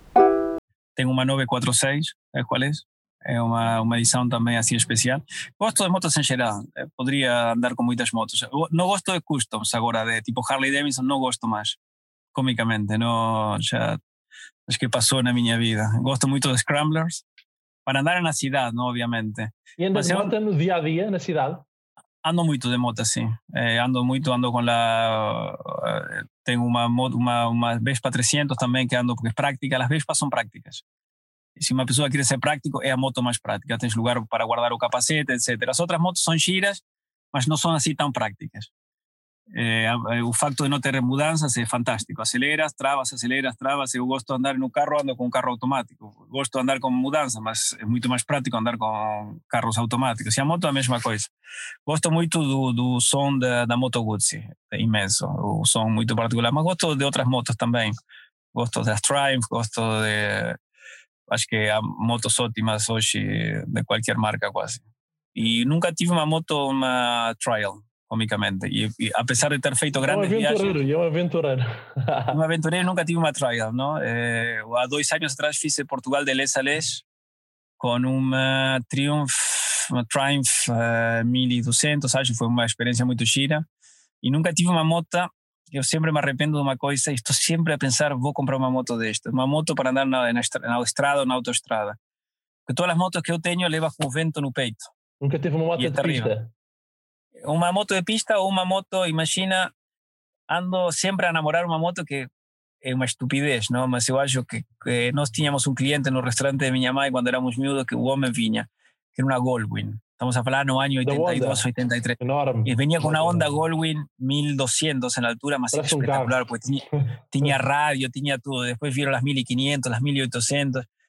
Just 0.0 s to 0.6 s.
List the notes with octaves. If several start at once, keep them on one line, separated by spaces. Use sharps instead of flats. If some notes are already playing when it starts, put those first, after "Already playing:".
E4 G4 B4 F#5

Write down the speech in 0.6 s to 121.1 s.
Tenho uma 946, sabe qual é? É uma, uma edição também assim especial. Gosto de motos em geral, eh, poderia andar com muitas motos. Não gosto de customs agora, de tipo Harley Davidson, não gosto mais, comicamente, não, já acho que passou na minha vida. Gosto muito de scramblers, para andar na cidade, não, obviamente. E andas de moto no dia a dia, na cidade? Ando muito de moto, sim. Eh, ando muito, ando com a. Eh, tenho uma, uma, uma Vespa 300 também que ando porque é prática. As Vespas são práticas. Se una persona quiere ser práctico, es la moto más práctica. Tienes lugar para guardar o capacete, etc. Las otras motos son giras, mas no son así tan prácticas. Eh, el facto de no tener mudanzas es fantástico. Aceleras, trabas, aceleras, trabas. Yo gusto andar en un carro, ando con un carro automático. Gosto andar con mudanza, mas es mucho más práctico andar con carros automáticos. Y a moto a mesma coisa. Gosto muito do, do som da, da Moto Guzzi, é imenso. O som muito particular, mas gosto de outras motos também. Gosto das Triumph, gosto de acho que há motos ótimas hoje de qualquer marca quase. E nunca tive uma moto, uma trial, comicamente. E, e apesar de ter feito grandes é um aventureiro, viagens... É um aventureiro. um aventureiro, nunca tive uma trial, não? Eh, há dois anos atrás fiz Portugal de les a les com uma Triumph, uma Triumph uh, 1200, acho que foi uma experiência muito gira. E nunca tive uma moto eu sempre me arrependo de uma coisa e estou sempre a pensar, vou comprar uma moto desta, uma moto para andar na, na, na estrada ou na autoestrada. Porque todas as motos que eu tenho levam com vento no peito. Nunca teve uma moto de pista? Uma moto de pista ou uma moto, imagina, ando sempre a namorar uma moto que é uma estupidez, não? Mas eu acho que, que nós tínhamos um cliente no restaurante de minha mãe quando éramos miúdos que o homem vinha, que era uma Goldwyn. Estamos hablando año 82, 83. Enorme. Y venía con una Honda Goldwyn 1200 en la altura, más espectacular, pues tenía, tenía, radio, tenía todo. Después vieron las 1500, las 1800.